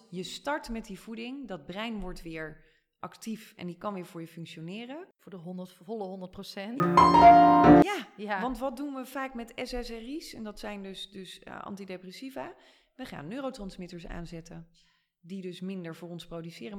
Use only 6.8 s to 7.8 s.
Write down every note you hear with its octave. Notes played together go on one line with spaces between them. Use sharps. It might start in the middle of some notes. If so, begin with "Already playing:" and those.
Already playing: D3 F3 D#6
C6
A#5
F5
D3 F3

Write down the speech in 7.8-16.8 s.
Ja, ja. Want wat doen we vaak met SSRI's? En dat zijn dus, dus eh, antidepressiva. We gaan neurotransmitters aanzetten. Die dus minder voor ons produceren.